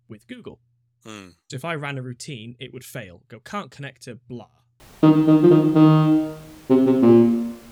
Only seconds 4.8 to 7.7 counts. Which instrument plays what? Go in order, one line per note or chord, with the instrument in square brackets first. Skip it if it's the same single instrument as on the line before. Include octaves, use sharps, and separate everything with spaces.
[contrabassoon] D#3
D#3
F3
D#3
D#3
C3
C3
A#2